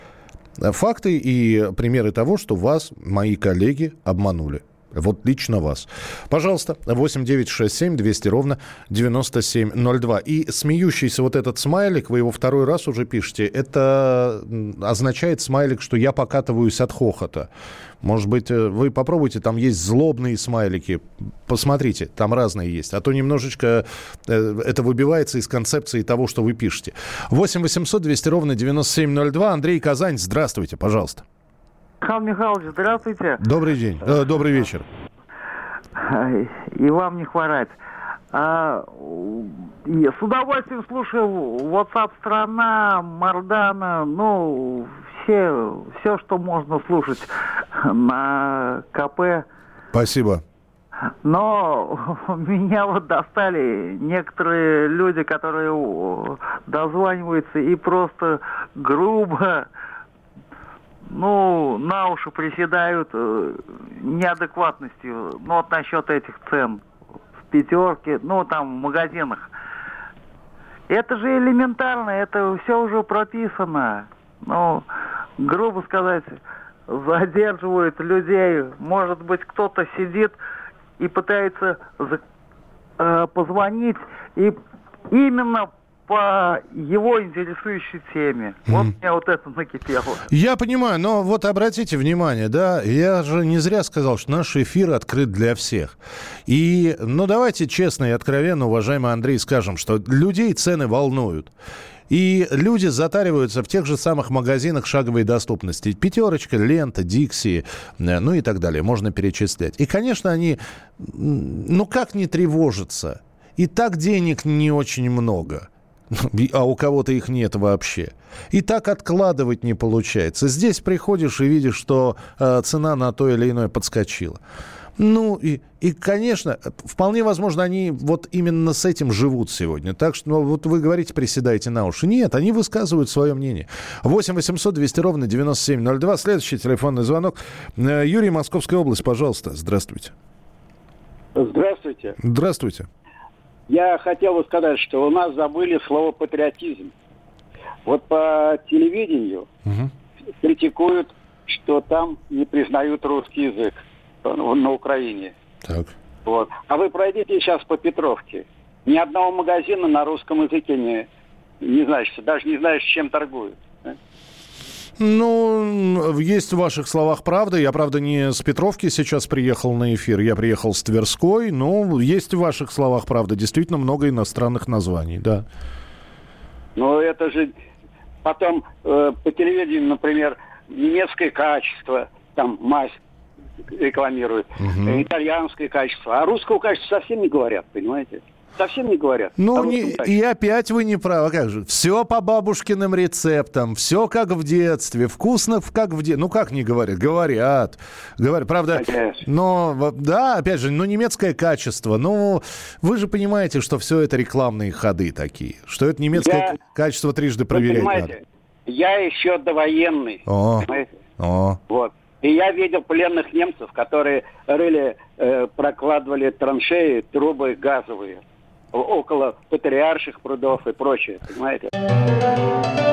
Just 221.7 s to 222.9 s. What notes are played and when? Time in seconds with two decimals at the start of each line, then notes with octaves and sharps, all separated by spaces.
221.73 G3
221.89 B2
222.07 A#3
222.21 B3
222.36 C3
222.63 E5
222.77 D4